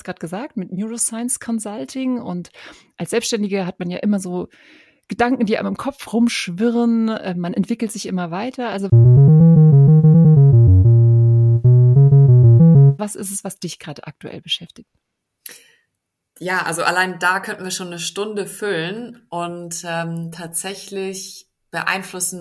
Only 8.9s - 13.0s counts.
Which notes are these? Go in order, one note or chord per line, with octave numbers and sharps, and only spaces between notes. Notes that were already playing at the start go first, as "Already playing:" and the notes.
A#2
B2
C#3
D#3
E3
D#3
C#3
D#3
D#3
E3
D#3
C#3
A#2
F#2
A#2
B2
C#3
C#3
B2
A#2
E3
C#3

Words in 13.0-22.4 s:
was ist es, was dich gerade aktuell beschäftigt? Ja, also allein da könnten wir schon eine Stunde füllen und ähm, tatsächlich beeinflussen